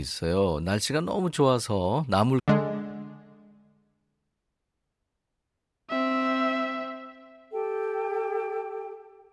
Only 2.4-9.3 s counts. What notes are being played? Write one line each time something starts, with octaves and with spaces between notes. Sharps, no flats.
D3 G#3
C4 E5
G4 A4 G5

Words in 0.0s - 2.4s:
있어요. 날씨가 너무 좋아서 나물